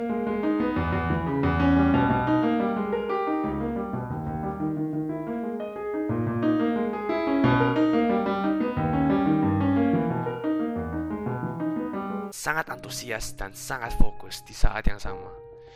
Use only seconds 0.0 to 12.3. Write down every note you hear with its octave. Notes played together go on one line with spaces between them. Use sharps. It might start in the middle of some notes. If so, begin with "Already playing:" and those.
Already playing: A#3
G#3
G#3
D#4
B3
E2
E2
E3
C#3
E2
C#4
G3
B2
B2
D#4
A#3
G3
G#3
A#4
G4
D#4
C#2
A#3
G3
B2
D#2
D#2
G3
D#3
D#3
D#3
E4
A#3
G#3
D#5
G#4
D#4
A#2
A#2
D#4
A#3
G#3
G#4
E4
C#4
B2
A#4
D#4
A#3
G3
G3
D#4
B3
D#2
C#4
G3
D#3
G2
C#4
A#3
E3
B2
A#4
D#4
A#3
E2
D#4
G#3
B2
E3
D#4
B3
G3
G#3